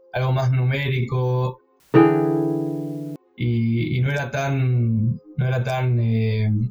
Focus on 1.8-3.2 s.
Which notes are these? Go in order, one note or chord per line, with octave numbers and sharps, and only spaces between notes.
D3 E3 G#4 G5